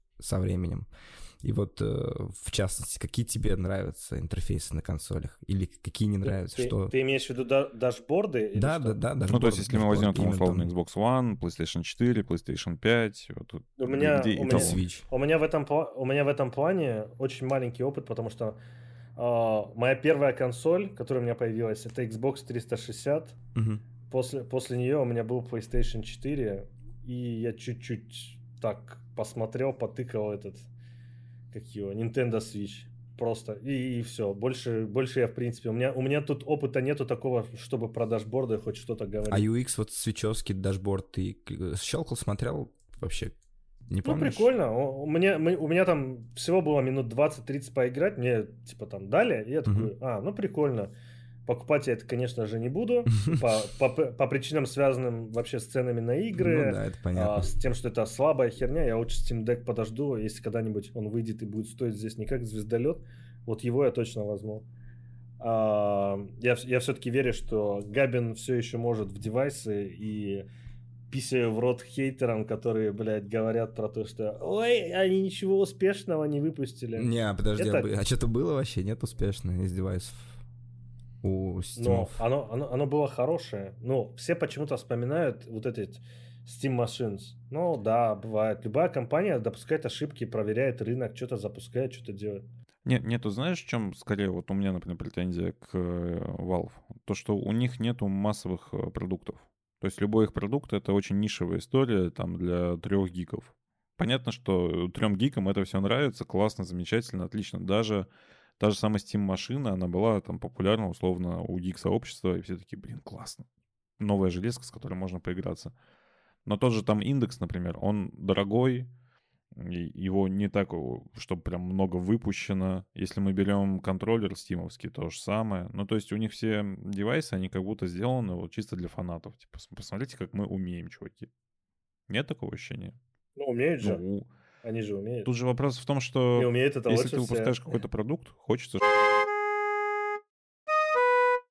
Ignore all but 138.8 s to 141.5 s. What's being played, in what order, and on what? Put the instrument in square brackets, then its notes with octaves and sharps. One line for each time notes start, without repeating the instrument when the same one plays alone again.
[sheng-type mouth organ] G#4 C5 C6
G#4
D#5 D#6
B4